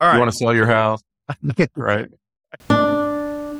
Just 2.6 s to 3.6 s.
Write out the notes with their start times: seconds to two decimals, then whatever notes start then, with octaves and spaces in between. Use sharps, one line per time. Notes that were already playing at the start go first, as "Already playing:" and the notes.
2.70 D4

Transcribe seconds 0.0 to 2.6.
All right. You want to sell your house? right.